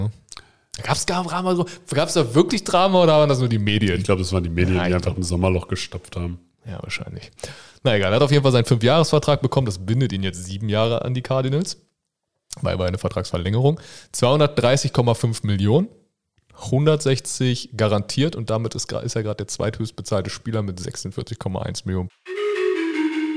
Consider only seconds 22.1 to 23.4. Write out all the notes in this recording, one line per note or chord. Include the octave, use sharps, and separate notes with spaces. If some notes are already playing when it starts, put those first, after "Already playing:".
F#4
G#4
F#4
E4
D#4
D#4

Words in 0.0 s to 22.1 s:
Ne? Gab es gar Drama? Gab es da wirklich Drama oder waren das nur die Medien? Ich glaube, das waren die Medien, Ja, die einfach ein Sommerloch gestopft haben. Ja, wahrscheinlich. Na egal, er hat auf jeden Fall seinen Fünfjahresvertrag bekommen. Das bindet ihn jetzt sieben Jahre an die Cardinals. Weil war eine Vertragsverlängerung. 230,5 Millionen. 160 garantiert und damit ist, ist er gerade der zweithöchst bezahlte Spieler mit 46,1 Millionen